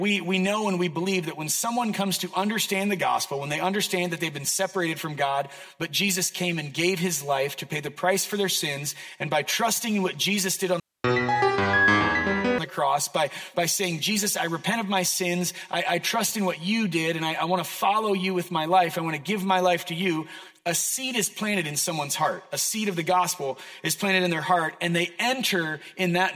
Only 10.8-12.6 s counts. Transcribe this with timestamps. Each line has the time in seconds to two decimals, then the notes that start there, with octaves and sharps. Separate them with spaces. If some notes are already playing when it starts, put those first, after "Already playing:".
11.04 B2
11.16 B6
11.29 G#5
11.42 G4
11.58 G2
11.73 G#6
11.88 G#2
12.01 E2
12.15 B6
12.27 G3
12.44 B3